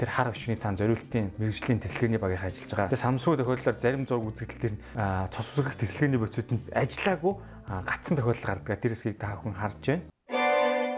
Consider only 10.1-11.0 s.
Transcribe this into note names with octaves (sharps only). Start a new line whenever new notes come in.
B3 D4 B4 C5 D5 C6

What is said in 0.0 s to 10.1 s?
Тэр хар өчний цаан зориултын мэрэгжлийн тэсэлгээний багийг ажиллаж байгаа. Тэгээ самсуу тохиолдолд зарим зураг үзэгдэл төр цус усрах тэсэлгээний бодисуудад ажиллаагүй гацсан тохиолдол гардаг. Тэр хэсгийг та бүхэн харж байна.